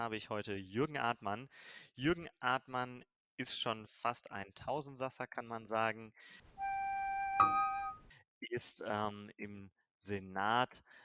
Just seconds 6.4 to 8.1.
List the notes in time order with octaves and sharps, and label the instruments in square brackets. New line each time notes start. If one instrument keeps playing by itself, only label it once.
[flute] G5
[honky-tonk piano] D#6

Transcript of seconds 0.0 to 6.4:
habe ich heute Jürgen Artmann. Jürgen Artmann ist schon fast ein Tausendsasser, kann man sagen,